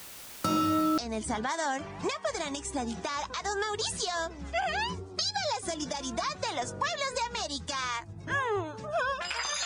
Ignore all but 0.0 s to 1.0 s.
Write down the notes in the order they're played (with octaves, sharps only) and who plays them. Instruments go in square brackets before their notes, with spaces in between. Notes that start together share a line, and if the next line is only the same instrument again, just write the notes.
[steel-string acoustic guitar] D#4 [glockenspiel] E6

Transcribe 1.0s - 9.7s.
en El Salvador no podrán extraditar a don Mauricio. ¡Viva la solidaridad de los pueblos de América!